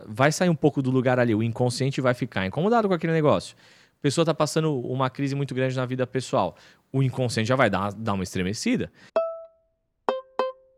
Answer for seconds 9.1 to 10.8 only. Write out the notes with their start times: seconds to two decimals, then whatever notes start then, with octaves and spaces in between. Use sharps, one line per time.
9.16 E5
10.09 C5
10.39 C5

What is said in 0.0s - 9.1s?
Vai sair um pouco do lugar ali, o inconsciente vai ficar incomodado com aquele negócio. A pessoa tá passando uma crise muito grande na vida pessoal. O inconsciente já vai dar uma, dar uma estremecida.